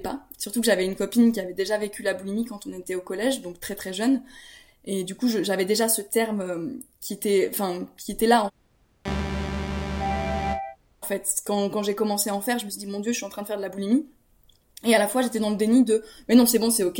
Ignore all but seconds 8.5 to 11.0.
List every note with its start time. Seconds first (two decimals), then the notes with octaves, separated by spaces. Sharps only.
9.05 D2 G3
10.00 E5 G5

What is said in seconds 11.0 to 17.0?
fait. Quand, quand j'ai commencé à en faire, je me suis dit mon Dieu, je suis en train de faire de la boulimie. Et à la fois, j'étais dans le déni de, mais non, c'est bon, c'est ok,